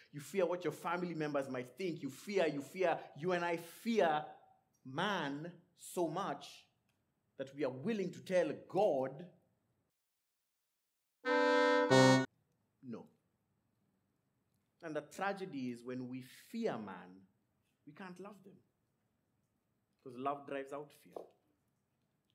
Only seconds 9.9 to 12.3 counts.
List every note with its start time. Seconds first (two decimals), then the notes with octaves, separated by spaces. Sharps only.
11.26 C4 D4 B4
11.90 C3 G3 F#4 A#5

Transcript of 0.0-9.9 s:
You fear what your family members might think. You fear, you fear, you and I fear man so much that we are willing to tell God